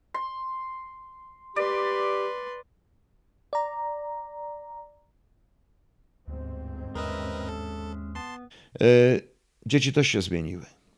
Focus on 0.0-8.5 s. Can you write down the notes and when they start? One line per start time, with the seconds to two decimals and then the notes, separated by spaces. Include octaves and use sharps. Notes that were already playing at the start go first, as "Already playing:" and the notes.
0.14 C6
1.56 G4 B4 D5 C6
3.53 D5 A#5
6.28 G1 D2 G#2 C4
6.95 D#2 G#3 C#4 A#4 B4 D#5 E5
7.49 A4
8.15 B3 A5 C6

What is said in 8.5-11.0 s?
yy, dzieci też się zmieniły.